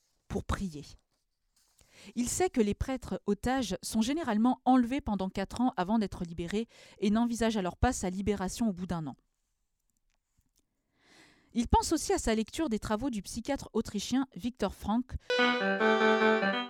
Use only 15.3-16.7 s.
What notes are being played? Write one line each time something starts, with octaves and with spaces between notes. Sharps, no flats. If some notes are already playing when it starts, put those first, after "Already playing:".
Already playing: B4
B3
G3
A3 G4
A3
A3
G3
B3